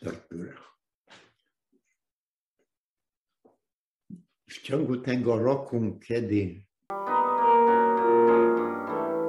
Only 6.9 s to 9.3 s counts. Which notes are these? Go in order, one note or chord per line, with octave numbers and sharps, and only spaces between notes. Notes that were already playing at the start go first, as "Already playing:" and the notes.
Already playing: G3
B3 D#4
A#3
C#4 F#4
A#2
F3 G#3 C#4
G2
E3 A3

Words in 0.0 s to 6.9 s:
torturach. W ciągu tego roku, kiedy